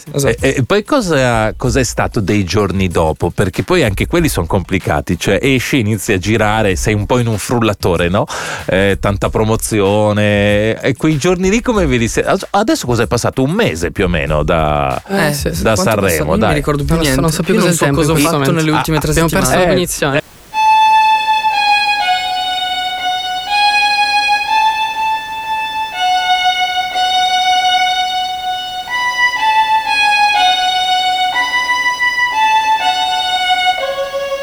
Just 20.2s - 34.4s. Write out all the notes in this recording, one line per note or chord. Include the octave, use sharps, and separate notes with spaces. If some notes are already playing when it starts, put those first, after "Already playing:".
A5
G#5
F#5
F#5
G#5
A5
A5
A5
F#5
F#5
F#5
B5
A5
G#5
F#5
B5
A5
F#5
C#5